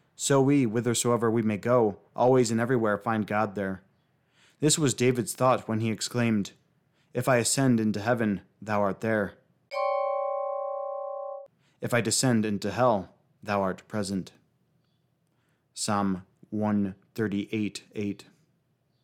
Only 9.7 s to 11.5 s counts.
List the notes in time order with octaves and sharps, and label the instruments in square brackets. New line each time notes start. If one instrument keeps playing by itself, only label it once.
[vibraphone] C#5 D5 G5 C6 C#6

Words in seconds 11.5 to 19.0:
If I descend into hell, thou art present. Psalm 138 8.